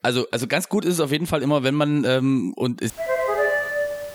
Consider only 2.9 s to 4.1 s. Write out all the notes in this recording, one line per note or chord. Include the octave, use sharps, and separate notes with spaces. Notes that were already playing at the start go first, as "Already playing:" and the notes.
E5
C5
E5
G#4
D5